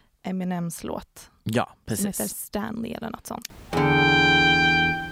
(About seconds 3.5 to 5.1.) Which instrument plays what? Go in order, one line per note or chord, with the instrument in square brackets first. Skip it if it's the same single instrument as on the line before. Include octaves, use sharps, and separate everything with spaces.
[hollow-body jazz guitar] E2 D3 [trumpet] G5